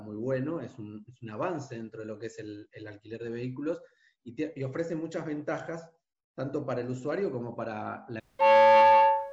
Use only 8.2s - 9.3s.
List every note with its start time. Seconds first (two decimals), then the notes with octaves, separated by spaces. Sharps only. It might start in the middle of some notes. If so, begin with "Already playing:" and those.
8.42 C#5 A5